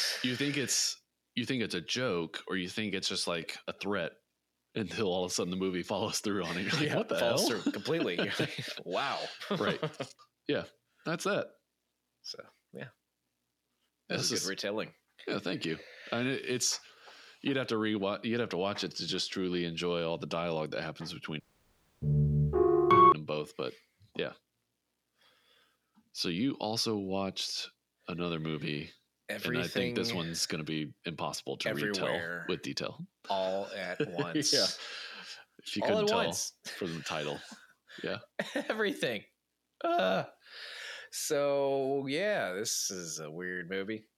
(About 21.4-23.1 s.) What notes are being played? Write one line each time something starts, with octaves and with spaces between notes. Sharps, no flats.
D2 D3
F4 F#4 G#4
C#6